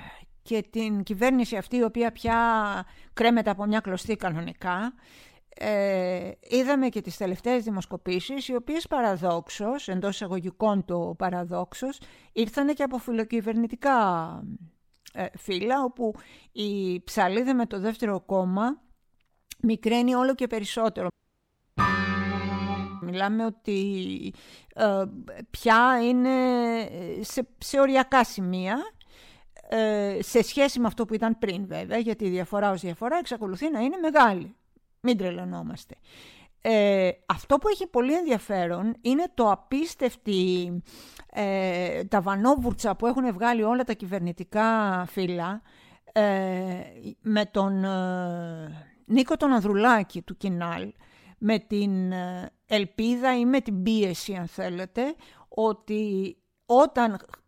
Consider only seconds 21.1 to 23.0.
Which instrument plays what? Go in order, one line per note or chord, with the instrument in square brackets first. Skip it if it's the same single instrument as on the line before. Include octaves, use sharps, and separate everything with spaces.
[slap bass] F#2 [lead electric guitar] G3 [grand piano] B5 D6 D#6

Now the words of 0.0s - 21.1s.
και την κυβέρνηση αυτή η οποία πια κρέμεται από μια κλωστή κανονικά ε, είδαμε και τις τελευταίες δημοσκοπήσεις οι οποίες παραδόξως, εντός εισαγωγικών το παραδόξως, ήρθαν και από φιλοκυβερνητικά ε, φύλλα όπου η ψαλίδα με το δεύτερο κόμμα μικραίνει όλο και περισσότερο.